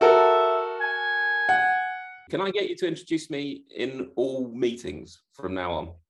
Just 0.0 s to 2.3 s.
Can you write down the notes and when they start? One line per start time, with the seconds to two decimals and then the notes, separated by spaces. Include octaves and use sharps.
0.01 F#4 A4 A#4 E5
0.81 G#5
1.49 F#5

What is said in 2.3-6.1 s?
Can I get you to introduce me in all meetings from now on?